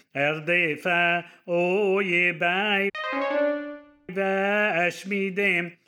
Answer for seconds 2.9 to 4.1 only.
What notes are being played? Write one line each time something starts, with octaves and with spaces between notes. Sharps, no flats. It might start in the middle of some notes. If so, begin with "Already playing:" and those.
D#5
C5
C#4
C#5
D4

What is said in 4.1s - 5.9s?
ואשמידם